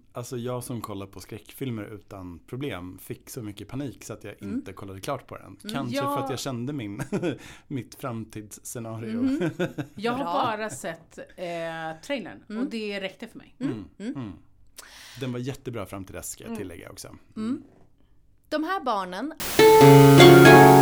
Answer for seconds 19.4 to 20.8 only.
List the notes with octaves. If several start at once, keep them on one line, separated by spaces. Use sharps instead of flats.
A4
C#3
F3 F#3 F5 C#6
F#3 A3 G#5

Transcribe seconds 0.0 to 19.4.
alltså jag som kollar på skräckfilmer utan problem fick så mycket panik så att jag Mm. inte kollade klart på den. Kanske Ja. för att jag kände min, mitt framtidsscenario. Mm. Jag har bara sett eh, trailern och det räckte för mig. Den var jättebra fram till dess ska Mm. jag tillägga också. De här barnen,